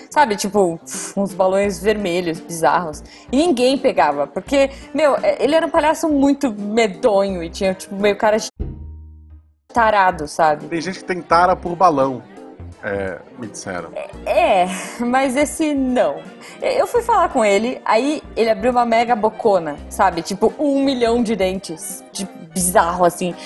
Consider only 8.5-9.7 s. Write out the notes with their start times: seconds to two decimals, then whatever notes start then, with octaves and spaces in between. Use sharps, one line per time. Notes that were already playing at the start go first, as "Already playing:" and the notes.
8.60 D#2 D#4